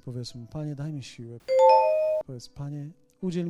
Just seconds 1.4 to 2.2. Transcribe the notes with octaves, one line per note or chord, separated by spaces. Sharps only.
C5
A5
D#5